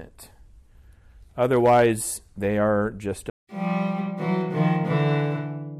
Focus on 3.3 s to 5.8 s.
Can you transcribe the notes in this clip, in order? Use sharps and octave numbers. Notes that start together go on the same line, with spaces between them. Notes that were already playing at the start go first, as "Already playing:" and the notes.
F3 G3
E3 F#3
D#3 F3
D3 E3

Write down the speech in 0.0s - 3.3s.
it. Otherwise, they are just